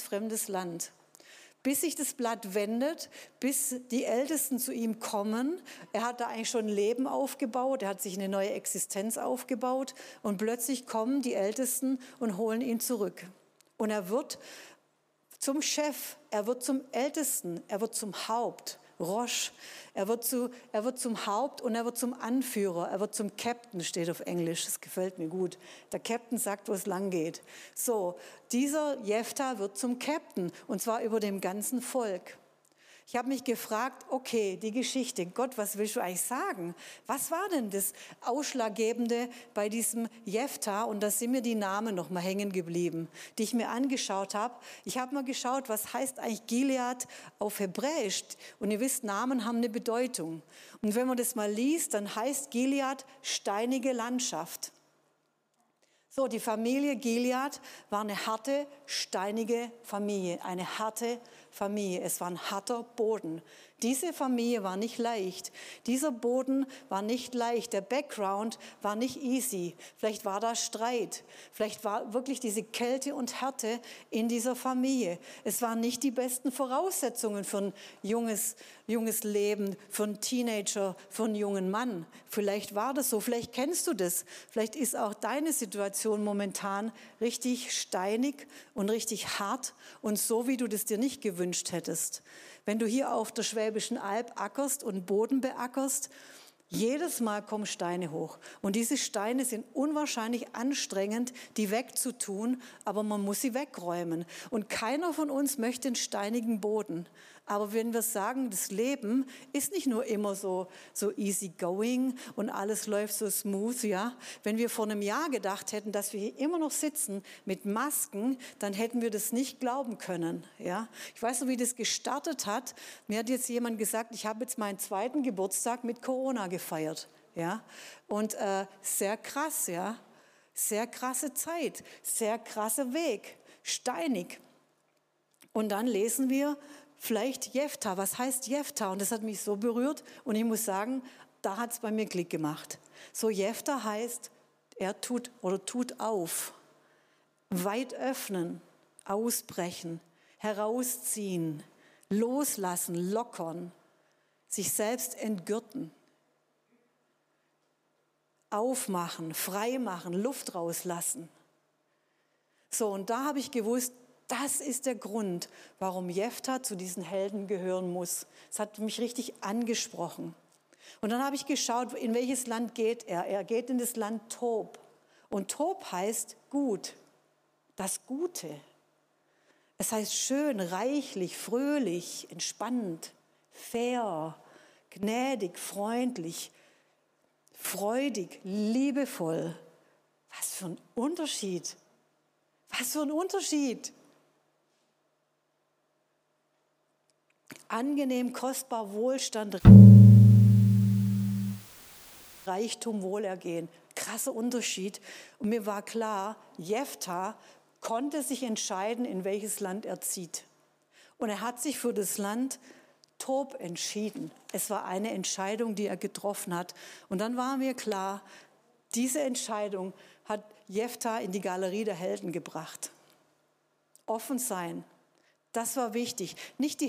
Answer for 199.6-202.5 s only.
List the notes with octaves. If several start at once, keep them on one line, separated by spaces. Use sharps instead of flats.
A2 G3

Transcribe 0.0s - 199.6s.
fremdes Land bis sich das Blatt wendet, bis die Ältesten zu ihm kommen. Er hat da eigentlich schon Leben aufgebaut, er hat sich eine neue Existenz aufgebaut und plötzlich kommen die Ältesten und holen ihn zurück. Und er wird zum Chef, er wird zum Ältesten, er wird zum Haupt, Roche. Er wird, zu, er wird zum Haupt und er wird zum Anführer, er wird zum Captain, steht auf Englisch, das gefällt mir gut. Der Captain sagt, wo es lang geht. So, dieser Jephtha wird zum Captain und zwar über dem ganzen Volk. Ich habe mich gefragt, okay, die Geschichte, Gott, was willst du eigentlich sagen? Was war denn das Ausschlaggebende bei diesem Jephtha? Und da sind mir die Namen noch mal hängen geblieben, die ich mir angeschaut habe. Ich habe mal geschaut, was heißt eigentlich Gilead auf Hebräisch? Und ihr wisst, Namen haben eine Bedeutung. Und wenn man das mal liest, dann heißt Gilead steinige Landschaft. So, die Familie Gilead war eine harte, steinige Familie, eine harte Familie. Es war ein harter Boden. Diese Familie war nicht leicht. Dieser Boden war nicht leicht. Der Background war nicht easy. Vielleicht war da Streit. Vielleicht war wirklich diese Kälte und Härte in dieser Familie. Es waren nicht die besten Voraussetzungen für ein junges, junges Leben, für einen Teenager, für einen jungen Mann. Vielleicht war das so. Vielleicht kennst du das. Vielleicht ist auch deine Situation momentan richtig steinig und richtig hart und so, wie du das dir nicht gewünscht hättest. Wenn du hier auf der Schwäbischen Alb ackerst und Boden beackerst, jedes Mal kommen Steine hoch. Und diese Steine sind unwahrscheinlich anstrengend, die wegzutun, aber man muss sie wegräumen. Und keiner von uns möchte einen steinigen Boden. Aber wenn wir sagen, das Leben ist nicht nur immer so, so easy going und alles läuft so smooth, ja. Wenn wir vor einem Jahr gedacht hätten, dass wir hier immer noch sitzen mit Masken, dann hätten wir das nicht glauben können, ja. Ich weiß noch, wie das gestartet hat. Mir hat jetzt jemand gesagt, ich habe jetzt meinen zweiten Geburtstag mit Corona gefeiert, ja. Und äh, sehr krass, ja. Sehr krasse Zeit, sehr krasser Weg, steinig. Und dann lesen wir, vielleicht Jefta. Was heißt Jefta? Und das hat mich so berührt. Und ich muss sagen, da hat es bei mir Klick gemacht. So Jefta heißt, er tut oder tut auf. Weit öffnen, ausbrechen, herausziehen, loslassen, lockern, sich selbst entgürten, aufmachen, freimachen, Luft rauslassen. So, und da habe ich gewusst, das ist der Grund, warum Jephtha zu diesen Helden gehören muss. Es hat mich richtig angesprochen. Und dann habe ich geschaut, in welches Land geht er. Er geht in das Land Tob. Und Tob heißt gut, das Gute. Es heißt schön, reichlich, fröhlich, entspannt, fair, gnädig, freundlich, freudig, liebevoll. Was für ein Unterschied. Was für ein Unterschied. Angenehm, kostbar, Wohlstand,